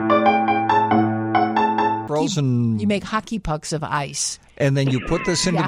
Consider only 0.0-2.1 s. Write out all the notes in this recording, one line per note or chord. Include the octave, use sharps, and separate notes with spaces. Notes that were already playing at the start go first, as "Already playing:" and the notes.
Already playing: A2
D5
G5
G5
A5
A2 F#5
F#5
A5
A5